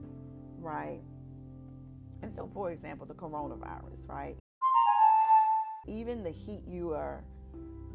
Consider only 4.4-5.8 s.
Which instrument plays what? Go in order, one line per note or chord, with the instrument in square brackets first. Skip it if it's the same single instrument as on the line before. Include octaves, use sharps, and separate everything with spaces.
[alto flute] C6
A#5
G#5
A5